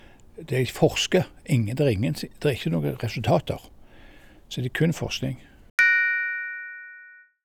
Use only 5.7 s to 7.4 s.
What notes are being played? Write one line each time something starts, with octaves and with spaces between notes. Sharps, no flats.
F#6 A#6 D7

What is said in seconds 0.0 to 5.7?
det er forsker. Ingen, det, er ingen, det er ikke noen resultater. Så det er kun forskning.